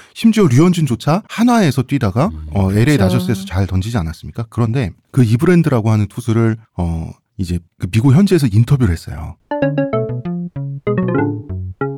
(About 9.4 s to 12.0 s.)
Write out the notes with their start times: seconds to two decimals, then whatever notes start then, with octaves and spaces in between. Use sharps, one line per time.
9.51 D4
9.62 D3 C#4
9.78 C#4
9.93 B2 A3
10.09 B2
10.25 F3
10.56 C#3
10.87 B2 G#3
10.98 F#3
11.03 B2
11.08 F3
11.14 C#3
11.18 A2 D3
11.49 F#2
11.81 C#3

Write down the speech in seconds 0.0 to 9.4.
심지어 류현진조차 한화에서 뛰다가 음. 어, LA 그렇죠. 다저스에서 잘 던지지 않았습니까? 그런데 그 이브랜드라고 하는 투수를 어 이제 그 미국 현지에서 인터뷰를 했어요.